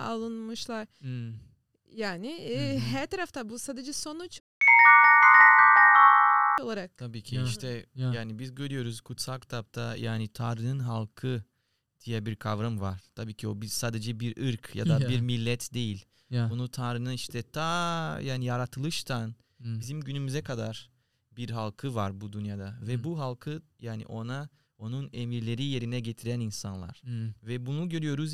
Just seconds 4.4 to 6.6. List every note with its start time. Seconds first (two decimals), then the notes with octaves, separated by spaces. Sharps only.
4.61 C#7
4.67 A#5 C7
4.79 A#6
4.85 D6 F#6
5.03 A5 A#6
5.22 C6 D#6 F#6 C7
5.34 A#6
5.40 A5 B6
5.59 D6 G6
5.76 G#5 A#6
5.95 C#6 E6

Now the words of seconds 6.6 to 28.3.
olarak Tabii ki Ya. işte Ya. yani biz görüyoruz kutsal kitapta yani Tanrı'nın halkı diye bir kavram var. Tabii ki o bir sadece bir ırk ya da Ya. bir millet değil. Ya. Bunu Tanrı'nın işte ta yani yaratılıştan Hmm. bizim günümüze kadar bir halkı var bu dünyada ve Hmm. bu halkı yani ona onun emirleri yerine getiren insanlar. Hmm. Ve bunu görüyoruz